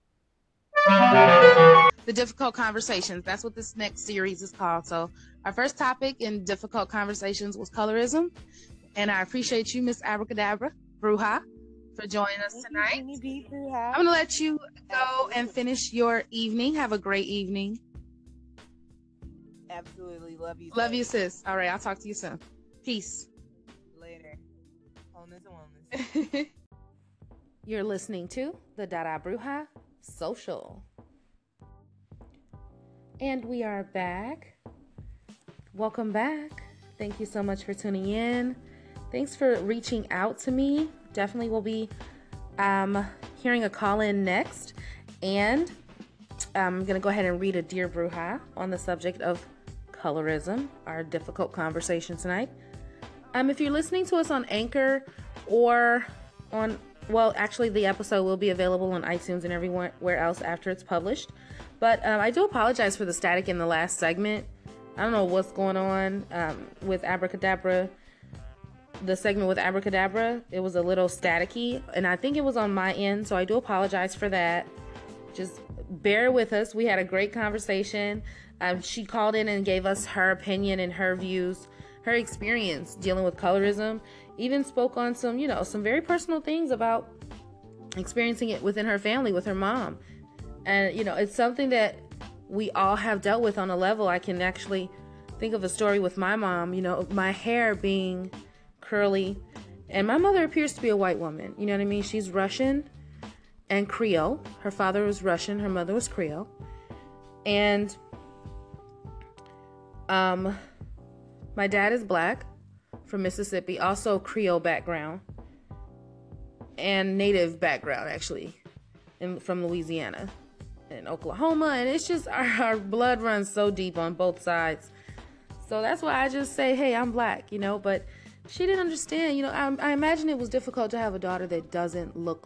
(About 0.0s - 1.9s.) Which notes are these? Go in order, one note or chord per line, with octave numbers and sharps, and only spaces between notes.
D5
G3
B3
C3
F3
B4
E3
C#6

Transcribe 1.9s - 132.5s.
the difficult conversations. That's what this next series is called. So, our first topic in difficult conversations was colorism, and I appreciate you, Miss Abracadabra Bruxa for joining us tonight. I'm going to let you go and finish your evening. Have a great evening. Absolutely. Love you. Love sis. you, sis. All right. I'll talk to you soon. Peace. Later. Wholeness and wellness. You're listening to the Dada Bruxa Social. And we are back. Welcome back. Thank you so much for tuning in. Thanks for reaching out to me definitely will be um, hearing a call in next. And I'm going to go ahead and read a Dear Bruxa on the subject of colorism, our difficult conversation tonight. Um, if you're listening to us on Anchor or on, well, actually, the episode will be available on iTunes and everywhere else after it's published. But um, I do apologize for the static in the last segment. I don't know what's going on um, with Abracadabra the segment with Abracadabra, it was a little staticky, and I think it was on my end, so I do apologize for that. Just bear with us. We had a great conversation. Um, she called in and gave us her opinion and her views, her experience dealing with colorism. Even spoke on some, you know, some very personal things about experiencing it within her family with her mom. And, you know, it's something that we all have dealt with on a level. I can actually think of a story with my mom, you know, my hair being curly. And my mother appears to be a white woman. You know what I mean? She's Russian and Creole. Her father was Russian, her mother was Creole. And um my dad is black from Mississippi, also Creole background and native background actually in, from Louisiana and Oklahoma and it's just our, our blood runs so deep on both sides. So that's why I just say, "Hey, I'm black," you know, but she didn't understand. You know, I, I, imagine it was difficult to have a daughter that doesn't look